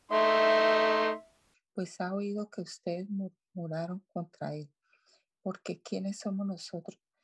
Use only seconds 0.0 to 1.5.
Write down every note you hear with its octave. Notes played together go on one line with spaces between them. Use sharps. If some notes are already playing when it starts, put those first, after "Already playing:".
A3 D#4 E5 C6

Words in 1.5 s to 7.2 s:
pues ha oído que ustedes murmuraron contra él. Porque ¿quiénes somos nosotros?